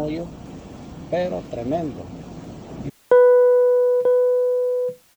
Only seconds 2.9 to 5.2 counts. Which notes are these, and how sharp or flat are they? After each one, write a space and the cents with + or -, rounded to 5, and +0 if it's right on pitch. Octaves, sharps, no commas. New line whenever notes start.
B4 +0
B4 +10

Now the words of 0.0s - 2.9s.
hoyo, pero tremendo. Y